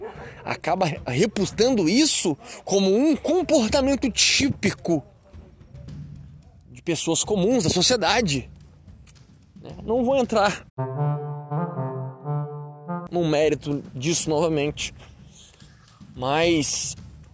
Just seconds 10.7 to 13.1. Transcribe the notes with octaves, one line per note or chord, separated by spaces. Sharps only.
C3
D3
D3
F3
C3
D3
F3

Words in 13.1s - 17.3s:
no mérito disso novamente, mas